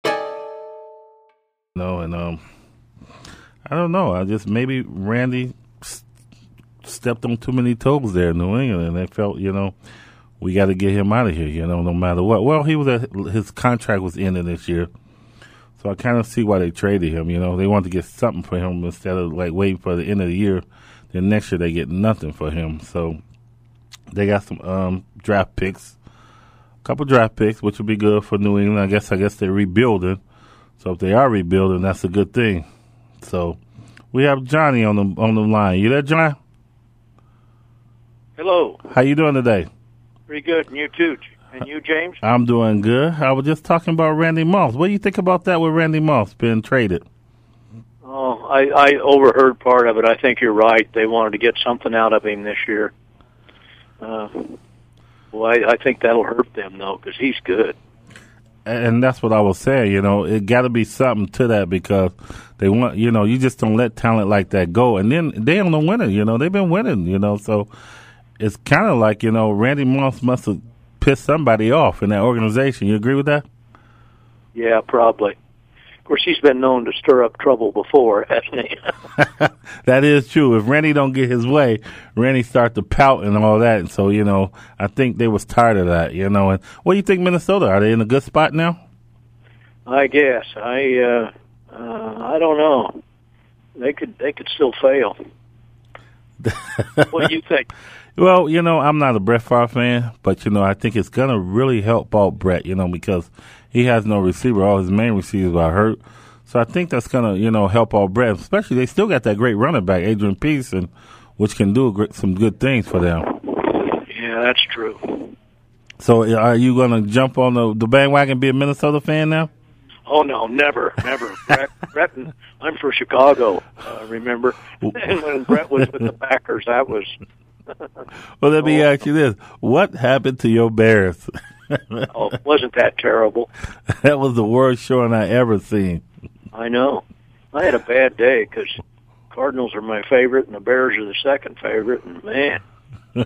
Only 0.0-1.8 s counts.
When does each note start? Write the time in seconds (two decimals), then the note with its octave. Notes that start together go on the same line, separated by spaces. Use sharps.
0.05 A4 D5 D#5 G5 G#5